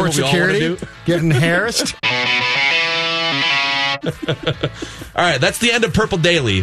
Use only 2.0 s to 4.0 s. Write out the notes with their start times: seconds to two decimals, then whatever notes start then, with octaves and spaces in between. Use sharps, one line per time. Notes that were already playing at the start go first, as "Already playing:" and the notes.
2.04 A2
2.10 B2
2.26 B2
2.41 B2
2.56 C#3
2.71 E3
3.32 C#3
3.41 E3
3.50 C#3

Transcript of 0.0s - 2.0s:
airport what we all security, do. getting harassed.